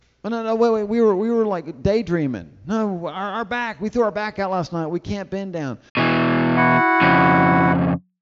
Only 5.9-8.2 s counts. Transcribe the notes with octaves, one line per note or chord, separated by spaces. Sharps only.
B2 E3
E4 F#4 F#5
F2 C#3